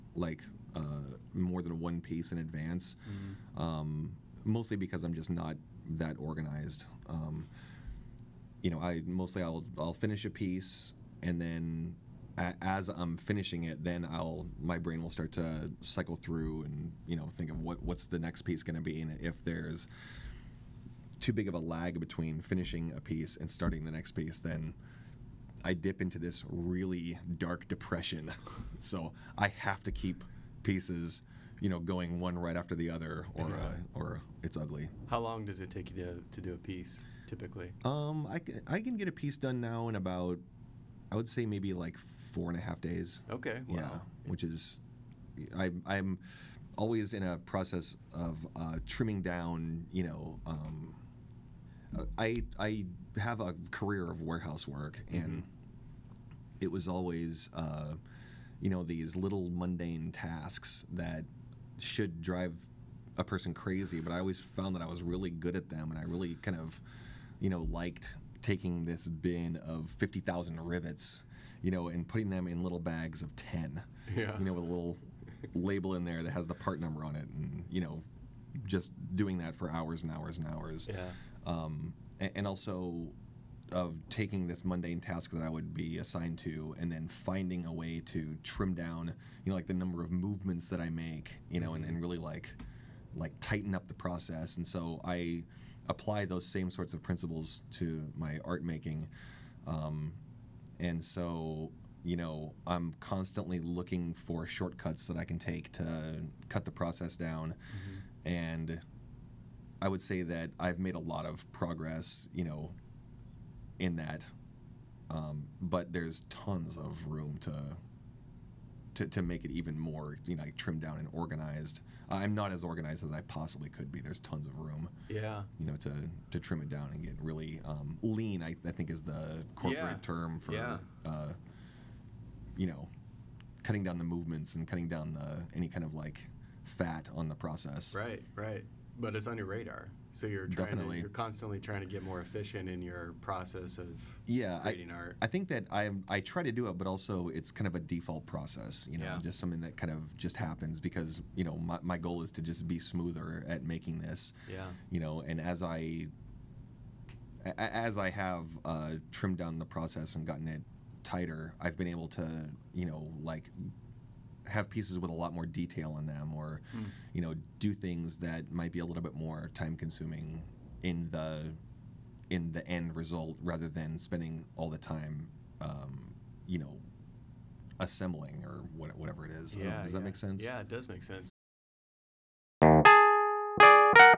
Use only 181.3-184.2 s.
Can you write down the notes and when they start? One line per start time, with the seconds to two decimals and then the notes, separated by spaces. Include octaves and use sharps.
182.62 D#2
182.85 G#4 A5
183.60 G#4 D5
183.96 A#4 F#5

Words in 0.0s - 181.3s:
like uh, more than one piece in advance, um, mostly because I'm just not that organized. Um, you know, I mostly I'll I'll finish a piece and then as I'm finishing it, then I'll my brain will start to cycle through and you know think of what what's the next piece going to be, and if there's too big of a lag between finishing a piece and starting the next piece, then I dip into this really dark depression. so I have to keep pieces, you know, going one right after the other, or Yeah. uh, or it's ugly. How long does it take you to, to do a piece typically? Um, I, I can get a piece done now in about, I would say maybe like four and a half days. Okay. Wow. Yeah, which is, I, I'm always in a process of uh, trimming down. You know, um, uh, I I have a career of warehouse work, and it was always, uh, you know, these little mundane tasks that should drive a person crazy. But I always found that I was really good at them, and I really kind of, you know, liked taking this bin of fifty thousand rivets, you know, and putting them in little bags of ten Yeah. you know, with a little label in there that has the part number on it, and you know, just doing that for hours and hours and hours. Yeah. Um, a- and, also of taking this mundane task that I would be assigned to, and then finding a way to trim down, you know, like the number of movements that I make, you know, and, and really like like tighten up the process. And so I apply those same sorts of principles to my art making. Um, and so you know i'm constantly looking for shortcuts that i can take to cut the process down. And i would say that i've made a lot of progress you know in that. Um, but there's tons of room to to, to make it even more you know like trimmed down and organized i'm not as organized as i possibly could be there's tons of room Yeah. you know, to to trim it down and get really um, lean. I, I think is the corporate Yeah. term for, Yeah. uh, you know, cutting down the movements and cutting down the any kind of like fat on the process. Right. Right. But it's on your radar, so you're trying Definitely. to you're constantly trying to get more efficient in your process of Yeah, creating I, art. I think that I I try to do it, but also it's kind of a default process. You know, Yeah. just something that kind of just happens because you know my my goal is to just be smoother at making this. Yeah. you know and as I as i have uh, trimmed down the process and gotten it tighter i've been able to you know like have pieces with a lot more detail in them or you know do things that might be a little bit more time consuming in the in the end result rather than spending all the time um, you know assembling or what, whatever it is don't does that yeah. make sense Yeah, it does make sense.